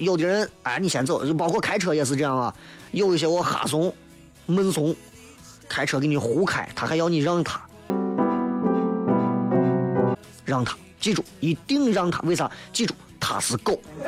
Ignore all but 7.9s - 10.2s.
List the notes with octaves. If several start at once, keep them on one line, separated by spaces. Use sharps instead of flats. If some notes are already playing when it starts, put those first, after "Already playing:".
Already playing: G3 C4 F#4 A4
G3 B3 E4 G4
F#3 A3 C4 G4
B2 G3 B3 E4
C3 F#3 C4 F#4 C5
B2 G3 C4 G4 B4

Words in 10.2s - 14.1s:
让他，记住，一定让他。为啥？记住。他是狗，